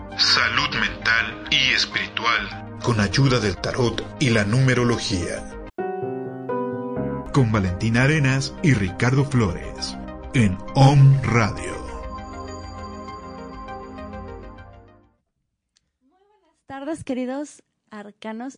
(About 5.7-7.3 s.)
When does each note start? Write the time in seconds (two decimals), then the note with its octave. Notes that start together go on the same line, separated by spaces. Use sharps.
5.78 F#3 G3 F#4
6.02 C3
6.26 C3
6.49 G3 B3 B4
6.72 C3
6.96 C#2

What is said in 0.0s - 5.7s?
Salud mental y espiritual. Con ayuda del tarot y la numerología.